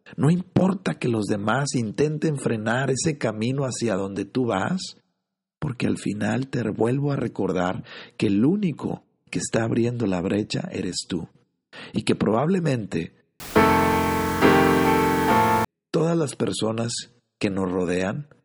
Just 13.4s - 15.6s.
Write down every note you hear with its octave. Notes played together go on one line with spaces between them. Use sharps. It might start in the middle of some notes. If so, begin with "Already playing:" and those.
F2 C3 D#3 A3 A4
F2 C3 D#3 A3 G4
A4
A2 F3 A#3 A4